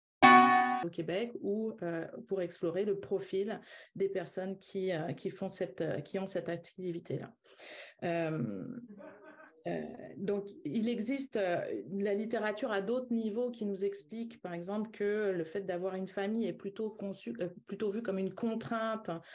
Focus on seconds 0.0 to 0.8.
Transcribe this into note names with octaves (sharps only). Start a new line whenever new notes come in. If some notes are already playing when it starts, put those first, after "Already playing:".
B3 F#4 F#5 G5